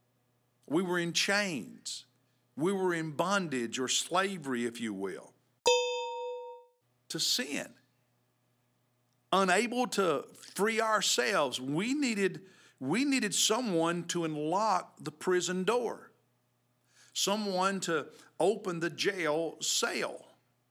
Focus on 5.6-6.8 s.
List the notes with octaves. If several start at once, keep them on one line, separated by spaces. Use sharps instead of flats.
B4 A#5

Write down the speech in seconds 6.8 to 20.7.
to sin. Unable to free ourselves, we needed, we needed someone to unlock the prison door, someone to open the jail cell.